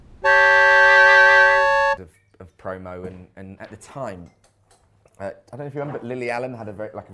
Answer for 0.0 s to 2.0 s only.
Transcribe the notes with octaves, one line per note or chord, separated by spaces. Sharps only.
G4 C#5 A5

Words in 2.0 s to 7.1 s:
of, of promo, and, and at the time, uh, I don't know if you remember, but Lily Allen had a very like a